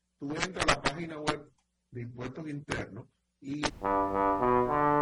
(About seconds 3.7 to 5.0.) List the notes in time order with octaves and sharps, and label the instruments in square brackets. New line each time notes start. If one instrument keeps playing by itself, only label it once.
[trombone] G2
G2
B2
D3